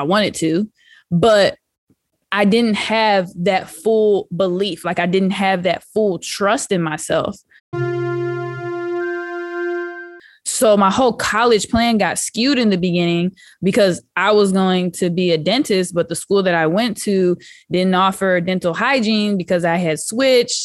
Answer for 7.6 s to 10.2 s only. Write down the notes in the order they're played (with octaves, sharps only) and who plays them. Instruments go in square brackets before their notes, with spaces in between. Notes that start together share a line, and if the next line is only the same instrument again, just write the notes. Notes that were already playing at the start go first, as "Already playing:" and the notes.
[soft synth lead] C3 [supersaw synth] F4
[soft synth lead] G6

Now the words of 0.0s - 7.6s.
wanted to, but I didn't have that full belief. Like, I didn't have that full trust in myself.